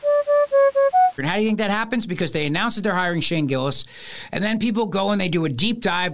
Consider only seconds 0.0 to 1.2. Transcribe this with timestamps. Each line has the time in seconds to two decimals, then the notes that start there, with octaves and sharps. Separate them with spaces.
0.04 D5
0.27 D5
0.52 C#5
0.75 C#5
0.93 F#5